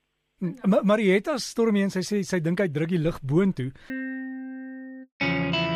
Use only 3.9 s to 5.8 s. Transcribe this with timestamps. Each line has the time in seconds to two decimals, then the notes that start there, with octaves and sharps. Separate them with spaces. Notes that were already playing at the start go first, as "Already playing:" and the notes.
Already playing: C4
5.21 E2 C#3 F3 C#4
5.53 E4